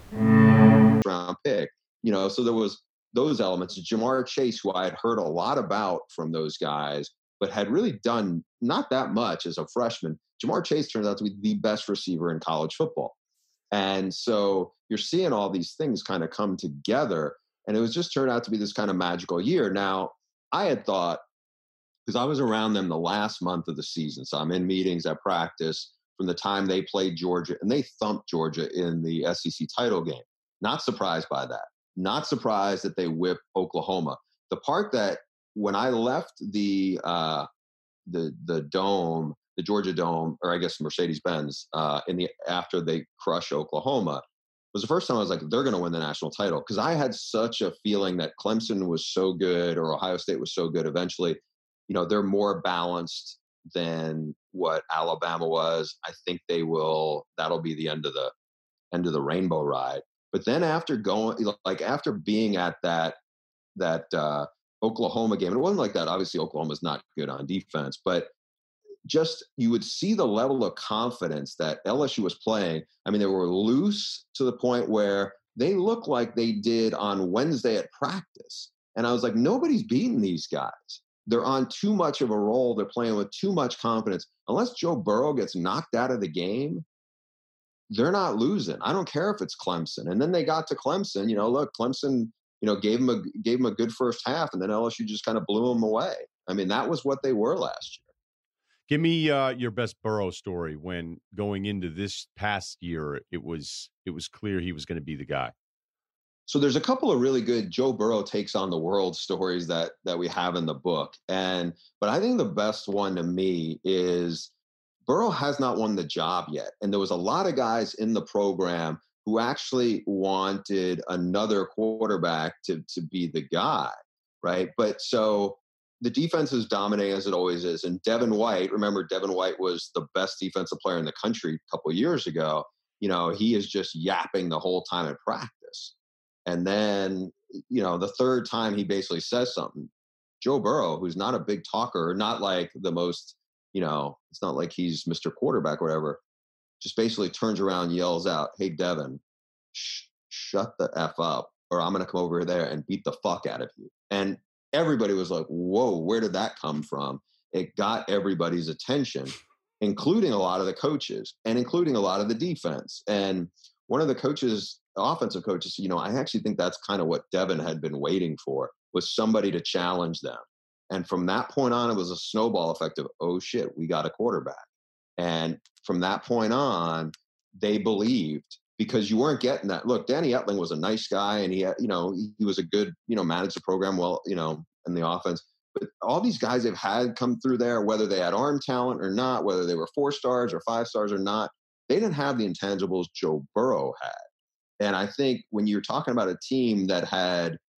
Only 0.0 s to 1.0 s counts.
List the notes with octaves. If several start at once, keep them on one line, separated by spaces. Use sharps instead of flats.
A2 C#3